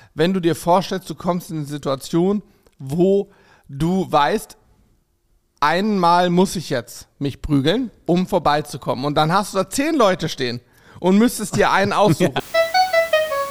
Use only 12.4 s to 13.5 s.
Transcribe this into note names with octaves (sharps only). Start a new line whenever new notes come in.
E5
F#5
E5
D#5
C#5